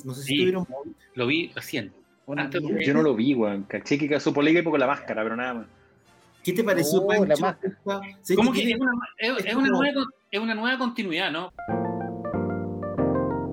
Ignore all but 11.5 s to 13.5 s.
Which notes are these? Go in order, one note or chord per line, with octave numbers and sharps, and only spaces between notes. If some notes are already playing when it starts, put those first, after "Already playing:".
F5
A2 F3 A#3 G5
A5
G5
D5
G2 F3 A#3 F5
F5
D5
F2 C3 D#3 A#3 D5
C5
A#4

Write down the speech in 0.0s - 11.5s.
No sé si Sí. tuvieron. Lo vi recién. De-. Yo no lo vi, weón. Caché que causó polémica con la máscara, pero nada más. ¿Qué te pareció, Oh, la máscara. ¿Sabes Como qué que es una, es, es una nueva, es una nueva continuidad, ¿no?